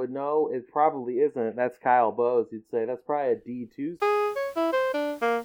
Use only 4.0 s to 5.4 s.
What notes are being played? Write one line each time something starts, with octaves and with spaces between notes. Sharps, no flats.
G#4
C#5
E4
C5
D4
A#3